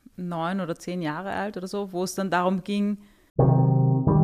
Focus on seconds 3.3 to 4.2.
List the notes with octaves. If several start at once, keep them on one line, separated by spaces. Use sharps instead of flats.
C3 D#3 F#3
D#3 G3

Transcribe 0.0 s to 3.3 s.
neun oder zehn Jahre alt oder so, wo es dann darum ging,